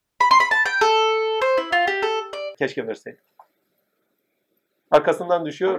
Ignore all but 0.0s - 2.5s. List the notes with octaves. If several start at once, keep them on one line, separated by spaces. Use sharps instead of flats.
B5
C6
B5
A5
G5
A4
C5
E4
F4
G4
A4
D5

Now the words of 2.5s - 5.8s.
Keşke verseydi. Arkasından düşüyor.